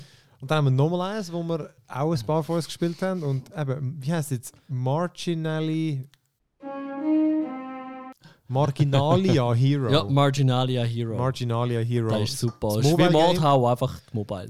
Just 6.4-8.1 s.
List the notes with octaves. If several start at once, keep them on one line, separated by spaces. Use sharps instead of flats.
C#4
D#4
C4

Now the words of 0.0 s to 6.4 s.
Und dann haben wir nochmal eins, wo wir auch ein paar von uns gespielt haben. Und eben, wie heißt es jetzt? Marginally.